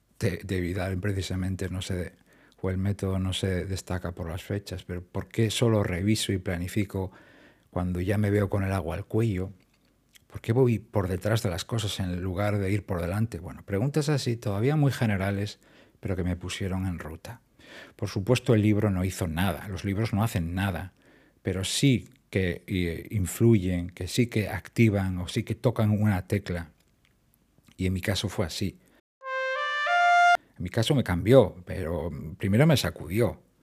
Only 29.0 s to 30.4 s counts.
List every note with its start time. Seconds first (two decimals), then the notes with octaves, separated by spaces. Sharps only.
29.24 C5
29.56 D5
29.87 F5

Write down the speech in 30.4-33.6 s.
En mi caso me cambió, pero primero me sacudió